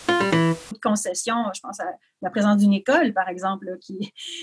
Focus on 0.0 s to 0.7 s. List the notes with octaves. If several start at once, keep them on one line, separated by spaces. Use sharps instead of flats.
F4
G3
E3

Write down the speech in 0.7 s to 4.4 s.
de concessions? Je pense à la présence d'une école, par exemple, qui,